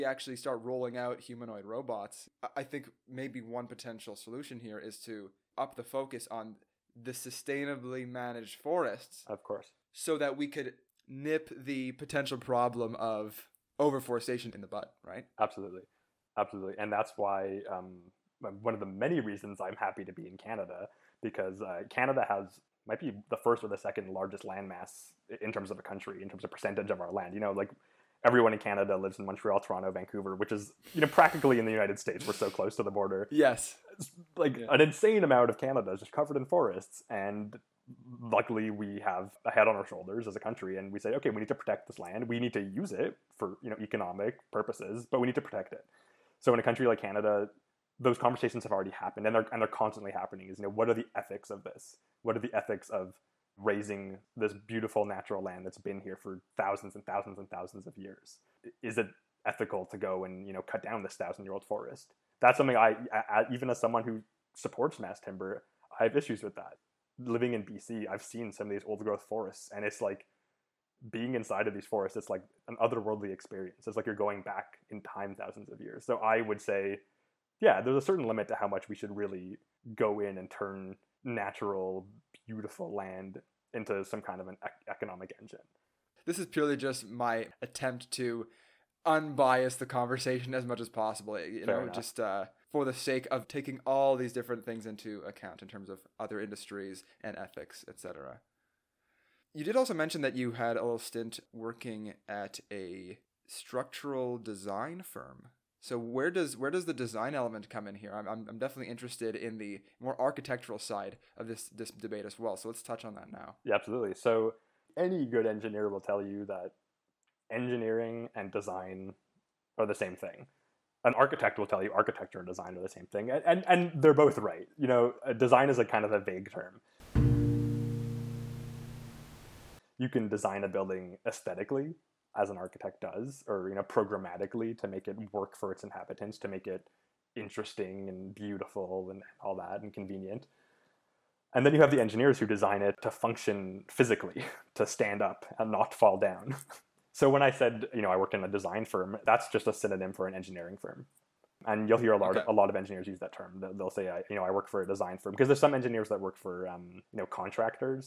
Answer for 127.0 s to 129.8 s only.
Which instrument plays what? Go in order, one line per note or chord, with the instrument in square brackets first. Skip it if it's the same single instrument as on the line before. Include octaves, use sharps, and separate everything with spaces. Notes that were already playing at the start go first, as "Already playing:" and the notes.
[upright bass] A#2 D3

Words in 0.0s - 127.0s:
actually start rolling out humanoid robots, I- think maybe one potential solution here is to up the focus on the sustainably managed forests Of course. so that we could nip the potential problem of overforestation in the bud, right? Absolutely, absolutely, and that's why um, one of the many reasons I'm happy to be in Canada because uh, Canada has might be the first or the second largest landmass in terms of a country in terms of percentage of our land. You know, like everyone in Canada lives in Montreal, Toronto, Vancouver, which is you know practically in the United States. We're so close to the border. Yes. it's Like Yeah. an insane amount of Canada is just covered in forests and. Luckily, we have a head on our shoulders as a country, and we say, okay, we need to protect this land. We need to use it for you know economic purposes, but we need to protect it. So in a country like Canada, those conversations have already happened and they're and they're constantly happening. Is you know what are the ethics of this? What are the ethics of razing this beautiful natural land that's been here for thousands and thousands and thousands of years? Is it ethical to go and you know cut down this thousand year old forest? That's something I, I, I- even as someone who supports mass timber, I have issues with that. Living in BC, I've seen some of these old growth forests, and it's like being inside of these forests, it's like an otherworldly experience. It's like you're going back in time thousands of years. So I would say, yeah, there's a certain limit to how much we should really go in and turn natural, beautiful land into some kind of an ec- economic engine. This is purely just my attempt to unbias the conversation as much as possible. You Fair know, enough. just uh, for the sake of taking all these different things into account in terms of other industries and ethics, etc. You did also mention that you had a little stint working at a structural design firm. So where does where does the design element come in here? I'm, I'm, definitely interested in the more architectural side of this this debate as well. So let's touch on that now. Yeah, absolutely. So any good engineer will tell you that engineering and design are the same thing. An architect will tell you architecture and design are the same thing, and and, and they're both right. You know, design is a kind of a vague term.